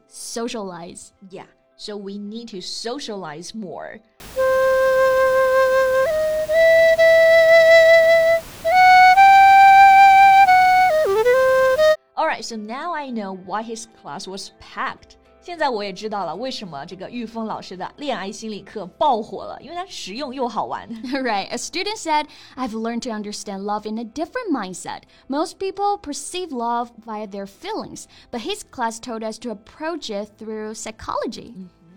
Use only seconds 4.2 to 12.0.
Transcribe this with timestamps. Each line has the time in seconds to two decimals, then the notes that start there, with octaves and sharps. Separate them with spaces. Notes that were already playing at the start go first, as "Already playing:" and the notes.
4.37 C5
6.06 E5
6.10 D#5
6.48 D#5
6.54 E5
6.98 E5
8.65 E5
8.72 F#5
9.16 G5
10.46 F#5
10.90 D#5
11.06 G4
11.15 A4
11.24 B4
11.34 C5
11.77 D#5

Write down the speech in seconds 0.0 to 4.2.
Socialize. Yeah, so we need to socialize more.